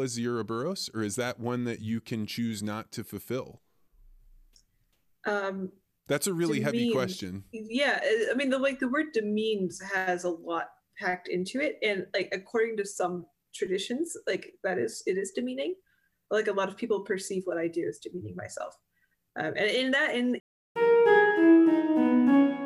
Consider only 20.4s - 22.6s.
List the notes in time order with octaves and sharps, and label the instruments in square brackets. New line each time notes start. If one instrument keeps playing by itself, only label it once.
[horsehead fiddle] A#4
G#4
E4
D#4
B3
C#4